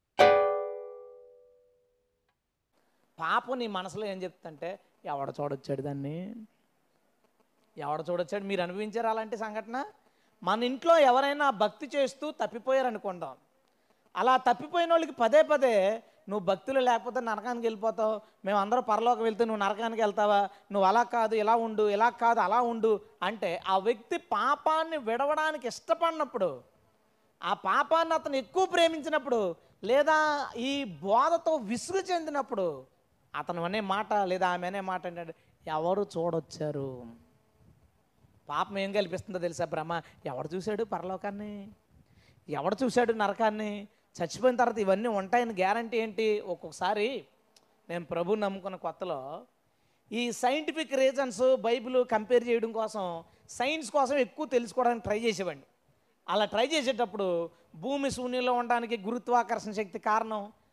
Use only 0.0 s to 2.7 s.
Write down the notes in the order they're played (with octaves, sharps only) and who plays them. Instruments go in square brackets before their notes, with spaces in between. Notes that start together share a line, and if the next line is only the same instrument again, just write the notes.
[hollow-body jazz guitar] G#4 B4 D5 F#5 G5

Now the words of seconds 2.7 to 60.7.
పాపం నీ మనసులో ఏం చెప్తుంటే ఎవడ చూడొచ్చాడు దాన్ని? ఎవడ చూడొచ్చాడు? మీరు అనుభవించారు అలాంటి సంఘటన? మన ఇంట్లో ఎవరైనా భక్తి చేస్తూ తప్పిపోయారు అనుకుందాం అలా తప్పిపోయిన వాళ్ళకి పదే పదే నువ్వు భక్తులు లేకపోతే నరకానికి వెళ్ళిపోతావు. మేము అందరూ పరలోకి వెళ్తే నువ్వు నరకానికి వెళ్తావా? నువ్వు అలా కాదు ఇలా ఉండు ఇలా కాదు అలా ఉండు అంటే ఆ వ్యక్తి పాపాన్ని విడవడానికి ఇష్టపడినప్పుడు ఆ పాపాన్ని అతను ఎక్కువ ప్రేమించినప్పుడు లేదా ఈ బోధతో విసుగు చెందినప్పుడు అతను అనే మాట లేదా ఆమె అనే మాట అంటే ఎవరు చూడొచ్చారు? పాపం ఏం కల్పిస్తుందో తెలుసా బ్రహ్మ? ఎవడు చూశాడు పరలోకాన్ని? ఎవడు చూశాడు నరకాన్ని? చచ్చిపోయిన తర్వాత ఇవన్నీ ఉంటాయని గ్యారంటీ ఏంటి? ఒక్కొక్కసారి నేను ప్రభు నమ్ముకున్న కొత్తలో ఈ సైంటిఫిక్ రీజన్స్ బైబిల్ కంపేర్ చేయడం కోసం సైన్స్ కోసం ఎక్కువ తెలుసుకోవడానికి ట్రై చేసేవాడిని. అలా ట్రై చేసేటప్పుడు భూమి శూన్యంలో ఉండడానికి గురుత్వాకర్షణ శక్తి కారణం.